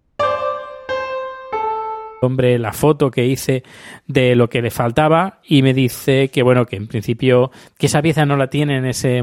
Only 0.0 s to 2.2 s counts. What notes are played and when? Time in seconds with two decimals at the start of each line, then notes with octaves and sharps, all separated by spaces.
0.19 D5
0.23 C5
0.89 C5
1.52 A4